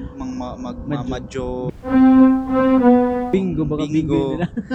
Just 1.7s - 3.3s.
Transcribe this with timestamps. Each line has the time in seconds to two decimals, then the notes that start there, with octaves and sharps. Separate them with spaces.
1.86 C4
2.49 C4
2.81 B3